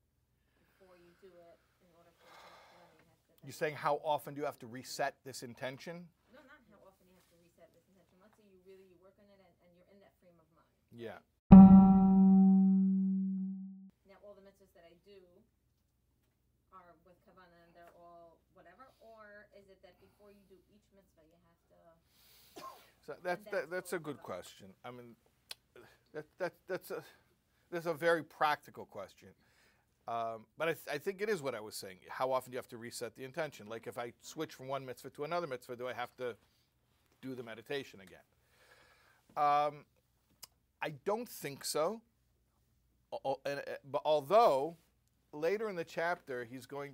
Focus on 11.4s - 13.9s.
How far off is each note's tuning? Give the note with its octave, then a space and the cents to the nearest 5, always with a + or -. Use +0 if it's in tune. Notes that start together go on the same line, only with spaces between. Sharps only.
G3 -40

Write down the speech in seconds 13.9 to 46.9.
Now, all the mitzvahs that I do are with kavanah and they're all whatever, or is it that before you do each mitzvah, you have to? So that, that's that, that's a good about- question. I mean, that, that, that's, a, that's a very practical question. Um, but I, th- I think it is what I was saying. How often do you have to reset the intention? Like if I switch from one mitzvah to another mitzvah, do I have to do the meditation again? Um, I don't think so. Uh, But although later in the chapter he's going